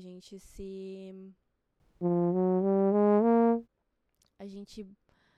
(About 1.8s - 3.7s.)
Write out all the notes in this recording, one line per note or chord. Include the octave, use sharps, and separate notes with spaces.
F3
F#3
G3
G#3
A#3